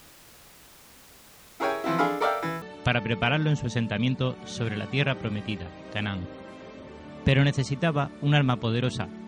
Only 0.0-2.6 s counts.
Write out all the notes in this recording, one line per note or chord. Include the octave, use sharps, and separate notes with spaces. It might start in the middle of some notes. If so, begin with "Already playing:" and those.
E4 G#4 A#4 C#5 G5 G#5
E3 F3 C4 E4
D4 G#4 A4 F5 B5
A4 A#4 D5 E5 F5 G5
E3